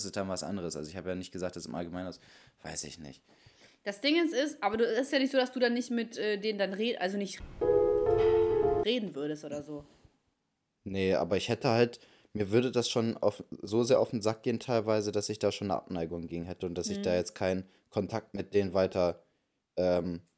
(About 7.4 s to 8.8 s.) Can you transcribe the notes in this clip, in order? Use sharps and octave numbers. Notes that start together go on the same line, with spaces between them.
G#4 B4
F4 A4
G#4
F4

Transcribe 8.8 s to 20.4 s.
reden würdest oder so. Nee, aber ich hätte halt, mir würde das schon auf, so sehr auf den Sack gehen teilweise, dass ich da schon eine Abneigung gegen hätte und dass ich Mhm. da jetzt keinen Kontakt mit denen weiter ähm,